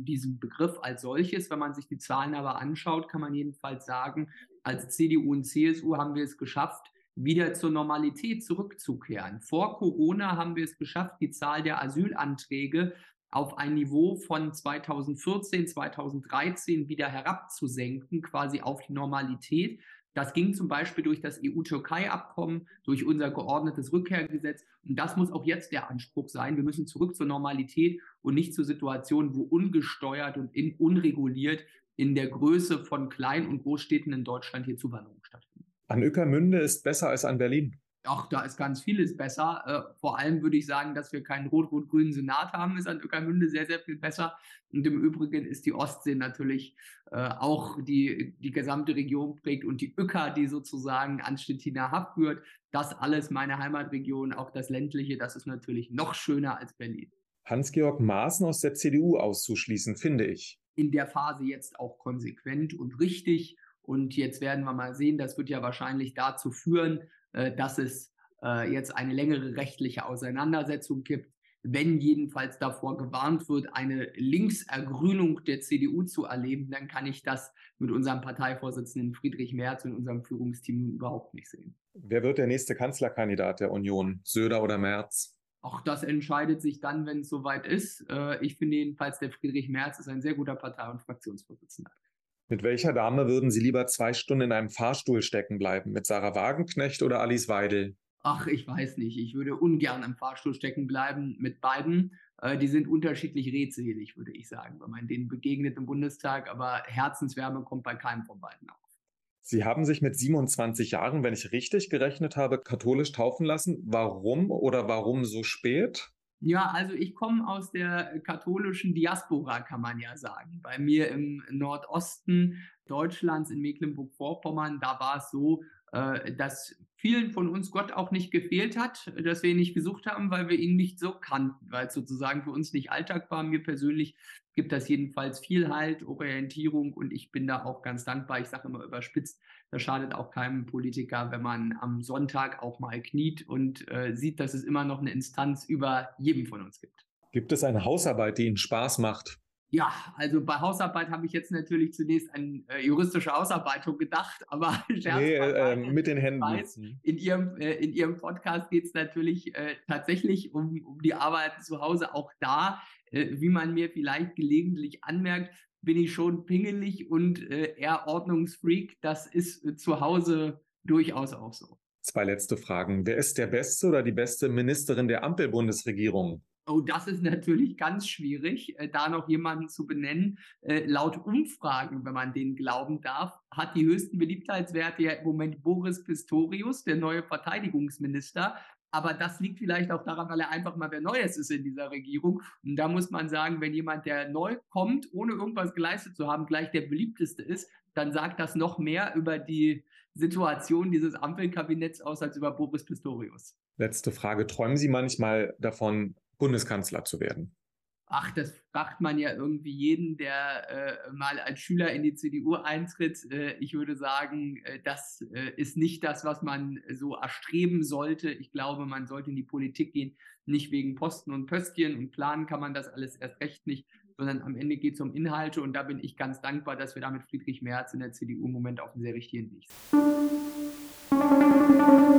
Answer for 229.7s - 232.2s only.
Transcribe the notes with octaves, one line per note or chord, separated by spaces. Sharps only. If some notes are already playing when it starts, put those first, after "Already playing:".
D4
C#4
D4
C#4
D4
C#4
D4
C#4
D4
C#4
D4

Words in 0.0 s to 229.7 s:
diesen Begriff als solches. Wenn man sich die Zahlen aber anschaut, kann man jedenfalls sagen, als CDU und CSU haben wir es geschafft, wieder zur Normalität zurückzukehren. Vor Corona haben wir es geschafft, die Zahl der Asylanträge auf ein Niveau von 2014, 2013 wieder herabzusenken, quasi auf die Normalität. Das ging zum Beispiel durch das EU-Türkei-Abkommen, durch unser geordnetes Rückkehrgesetz. Und das muss auch jetzt der Anspruch sein. Wir müssen zurück zur Normalität und nicht zu Situationen, wo ungesteuert und in, unreguliert in der Größe von Klein- und Großstädten in Deutschland hier Zuwanderung stattfindet. An Ückermünde ist besser als an Berlin. Ach, da ist ganz vieles besser. Äh, vor allem würde ich sagen, dass wir keinen rot-rot-grünen Senat haben, ist an Ueckermünde sehr, sehr viel besser. Und im Übrigen ist die Ostsee natürlich äh, auch die, die gesamte Region prägt und die Uecker, die sozusagen an Stettiner Hub führt. Das alles meine Heimatregion, auch das ländliche, das ist natürlich noch schöner als Berlin. Hans-Georg Maaßen aus der CDU auszuschließen, finde ich. In der Phase jetzt auch konsequent und richtig. Und jetzt werden wir mal sehen, das wird ja wahrscheinlich dazu führen, äh, dass es äh, jetzt eine längere rechtliche Auseinandersetzung gibt, wenn jedenfalls davor gewarnt wird, eine Linksergrünung der CDU zu erleben, dann kann ich das mit unserem Parteivorsitzenden Friedrich Merz und unserem Führungsteam überhaupt nicht sehen. Wer wird der nächste Kanzlerkandidat der Union? Söder oder Merz? Auch das entscheidet sich dann, wenn es soweit ist. Äh, ich finde jedenfalls, der Friedrich Merz ist ein sehr guter Partei- und Fraktionsvorsitzender. Mit welcher Dame würden Sie lieber zwei Stunden in einem Fahrstuhl stecken bleiben? Mit Sarah Wagenknecht oder Alice Weidel? Ach, ich weiß nicht. Ich würde ungern im Fahrstuhl stecken bleiben mit beiden. Äh, die sind unterschiedlich redselig, würde ich sagen, wenn man denen begegnet im Bundestag. Aber Herzenswärme kommt bei keinem von beiden auf. Sie haben sich mit 27 Jahren, wenn ich richtig gerechnet habe, katholisch taufen lassen. Warum oder warum so spät? Ja, also ich komme aus der katholischen Diaspora, kann man ja sagen. Bei mir im Nordosten Deutschlands in Mecklenburg-Vorpommern, da war es so, äh, dass vielen von uns Gott auch nicht gefehlt hat, dass wir ihn nicht gesucht haben, weil wir ihn nicht so kannten, weil es sozusagen für uns nicht Alltag war. Mir persönlich gibt das jedenfalls viel Halt, Orientierung und ich bin da auch ganz dankbar. Ich sage immer überspitzt, da schadet auch keinem Politiker, wenn man am Sonntag auch mal kniet und äh, sieht, dass es immer noch eine Instanz über jedem von uns gibt. Gibt es eine Hausarbeit, die Ihnen Spaß macht? Ja, also bei Hausarbeit habe ich jetzt natürlich zunächst an äh, juristische Ausarbeitung gedacht, aber Scherz nee, äh, mit den Händen. Weiß, mhm. in Ihrem äh, in Ihrem Podcast geht es natürlich äh, tatsächlich um, um die Arbeit zu Hause. Auch da, äh, wie man mir vielleicht gelegentlich anmerkt, bin ich schon pingelig und äh, eher Ordnungsfreak. Das ist zu Hause durchaus auch so. Zwei letzte Fragen. Wer ist der beste oder die beste Ministerin der Ampelbundesregierung? Oh, das ist natürlich ganz schwierig, äh, da noch jemanden zu benennen. Äh, laut Umfragen, wenn man denen glauben darf, hat die höchsten Beliebtheitswerte ja im Moment Boris Pistorius, der neue Verteidigungsminister. Aber das liegt vielleicht auch daran, weil er einfach mal wer Neues ist in dieser Regierung. Und da muss man sagen, wenn jemand, der neu kommt, ohne irgendwas geleistet zu haben, gleich der beliebteste ist, dann sagt das noch mehr über die Situation dieses Ampelkabinetts aus als über Boris Pistorius. Letzte Frage. Träumen Sie manchmal davon, Bundeskanzler zu werden? Ach, das fragt man ja irgendwie jeden, der äh, mal als Schüler in die CDU eintritt. Äh, ich würde sagen, äh, das äh, ist nicht das, was man so erstreben sollte. Ich glaube, man sollte in die Politik gehen, nicht wegen Posten und Pöstchen und planen kann man das alles erst recht nicht, sondern am Ende geht es um Inhalte und da bin ich ganz dankbar, dass wir da mit Friedrich Merz in der CDU im Moment auf einem sehr richtigen Weg